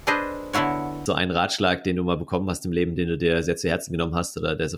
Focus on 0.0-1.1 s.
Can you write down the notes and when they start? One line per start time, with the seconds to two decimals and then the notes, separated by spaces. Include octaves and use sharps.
0.07 D4 G#4 A4 B4 C5 D#5
0.53 D3 B3 E4 F#4 C#5